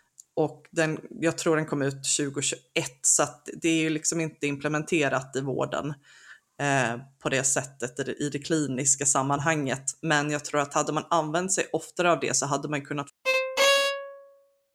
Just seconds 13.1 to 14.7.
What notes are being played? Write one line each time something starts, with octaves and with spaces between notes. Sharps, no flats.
C5
C#5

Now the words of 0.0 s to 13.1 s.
Och den, jag tror den kom ut 2021 så det är ju liksom inte implementerat i vården. Eh, på det sättet i det kliniska sammanhanget. Men jag tror att hade man använt sig oftare av det så hade man kunnat